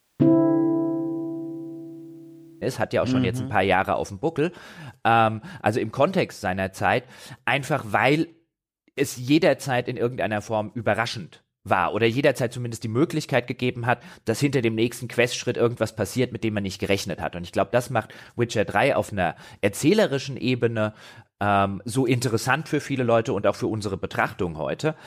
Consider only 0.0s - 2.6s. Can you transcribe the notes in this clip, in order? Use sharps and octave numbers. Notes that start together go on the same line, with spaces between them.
D3 C4 E4